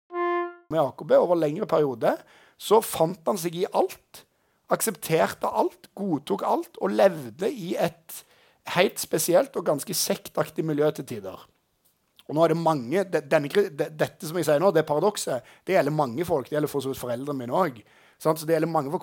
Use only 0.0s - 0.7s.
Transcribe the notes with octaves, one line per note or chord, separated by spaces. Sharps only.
F4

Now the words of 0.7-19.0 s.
med i AKB, over lengre periode, så fant han seg i alt. Aksepterte alt, godtok alt og levde i et helt spesielt og ganske sektaktig miljø til tider. Og nå er det mange, denne, Dette som jeg sier nå, det paradokset, det gjelder mange folk. Det gjelder for så vidt foreldrene mine òg. Så det gjelder mange for